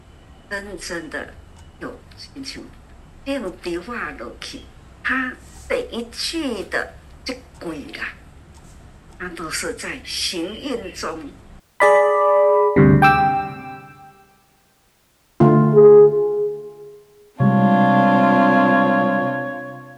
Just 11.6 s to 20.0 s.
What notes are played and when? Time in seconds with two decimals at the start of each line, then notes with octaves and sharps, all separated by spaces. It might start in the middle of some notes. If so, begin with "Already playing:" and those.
11.80 G#4 D5 B5
12.76 D2 G2 C3
13.02 G5 D6 E6
15.40 D3 A3 F4
15.74 G#4
17.40 C3 G3 G#3 C4 D4 F4 C#5